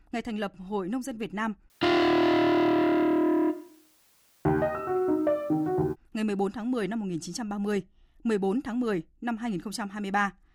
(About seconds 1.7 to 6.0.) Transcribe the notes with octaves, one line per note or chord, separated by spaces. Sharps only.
D#4 F4
D#2
D#5
E6
F#4
D#4
D5
D#3
F#4
D#2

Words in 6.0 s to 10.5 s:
ngày 14 tháng 10 năm 1930, 14 tháng 10 năm 2023.